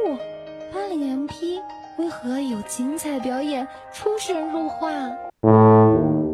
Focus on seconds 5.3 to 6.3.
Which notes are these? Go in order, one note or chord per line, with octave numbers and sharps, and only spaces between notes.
A2
D#2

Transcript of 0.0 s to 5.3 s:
八零 MP 为何有精彩表演，出神入化？